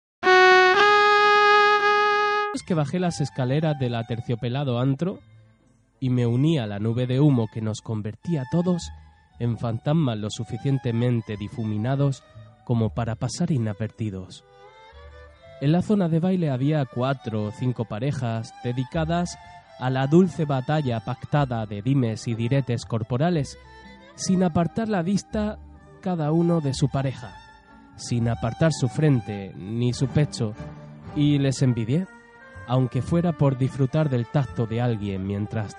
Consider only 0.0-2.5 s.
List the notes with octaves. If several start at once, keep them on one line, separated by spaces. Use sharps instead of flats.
F#4
G#4
G#4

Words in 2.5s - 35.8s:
es que bajé las escaleras del aterciopelado antro y me uní a la nube de humo que nos convertía a todos en fantasmas lo suficientemente difuminados como para pasar inadvertidos. En la zona de baile había cuatro o cinco parejas dedicadas a la dulce batalla pactada de dimes y diretes corporales, sin apartar la vista cada uno de su pareja, sin apartar su frente ni su pecho, y les envidié, aunque fuera por disfrutar del tacto de alguien mientras